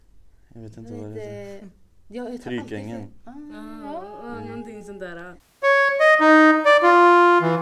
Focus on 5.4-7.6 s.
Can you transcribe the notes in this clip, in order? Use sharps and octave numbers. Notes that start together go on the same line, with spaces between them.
C#5
D#5
D#4
D5
F4
E3